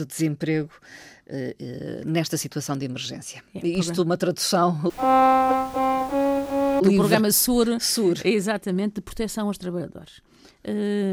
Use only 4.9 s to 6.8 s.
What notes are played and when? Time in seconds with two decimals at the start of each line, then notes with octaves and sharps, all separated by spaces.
5.01 C4
5.75 C4
6.11 C#4
6.48 C#4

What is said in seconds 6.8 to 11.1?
livre. programa SUR, SUR, exatamente, de proteção aos trabalhadores.